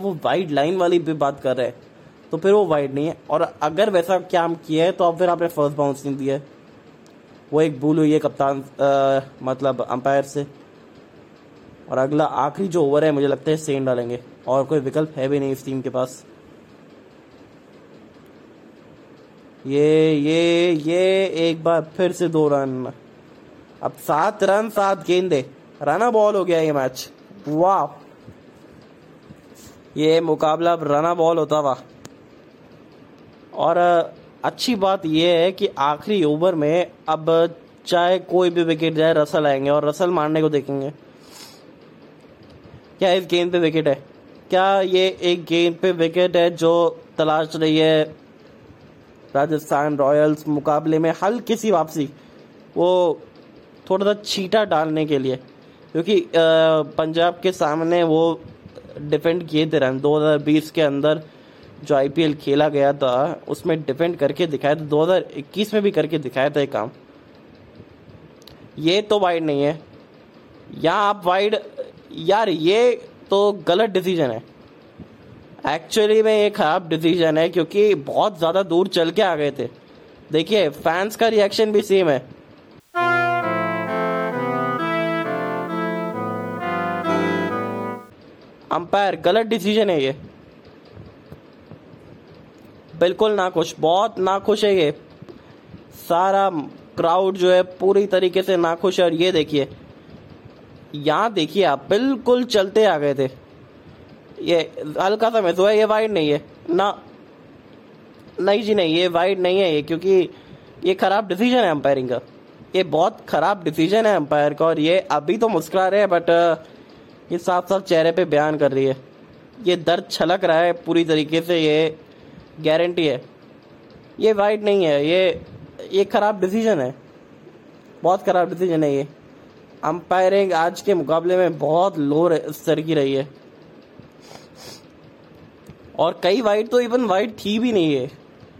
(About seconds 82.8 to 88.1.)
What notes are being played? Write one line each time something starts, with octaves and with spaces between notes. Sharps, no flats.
B2 B3 F4
A2 F3 C4 E4
F3 A3 C4
C3 E3 B3
E3 A3 E4
C3 F3 A3 D4 F4
F3 A3 E4
A2 F3 B3
G2 F3 B3 F4
G2 F3 A3 E4
A2 G3 B3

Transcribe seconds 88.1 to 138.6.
अंपायर गलत डिसीज़न है ये। बिल्कुल नाखुश, बहुत नाखुश है ये। सारा क्राउड जो है पूरी तरीके से नाखुश है और ये देखिए, यहाँ देखिए आप, बिल्कुल चलते आ गए थे। ये हल्का सा महसूस है ये वाइड नहीं है। ना, नहीं जी, नहीं, ये वाइड नहीं है ये, क्योंकि ये खराब डिसीज़न है अंपायरिंग का। ये बहुत खराब डिसीज़न है अंपायर का और ये अभी तो मुस्कुरा रहे हैं बट ये साफ़ साफ़ चेहरे पे बयान कर रही है। ये दर्द छलक रहा है पूरी तरीके से, ये गारंटी है। ये वाइड नहीं है, ये ये खराब डिसीज़न है। बहुत खराब डिसीज़न है ये। अंपायरिंग आज के मुकाबले में बहुत लो स्तर की रही है। और कई वाइड तो इवन वाइड थी भी नहीं है